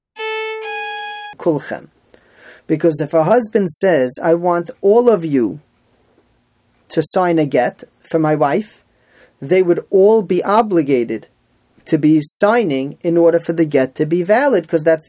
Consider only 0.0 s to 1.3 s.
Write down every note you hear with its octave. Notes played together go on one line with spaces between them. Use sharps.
A4
G#5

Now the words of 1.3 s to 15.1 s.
kulchem. Because if a husband says, I want all of you to sign a get for my wife, they would all be obligated to be signing in order for the get to be valid, because that's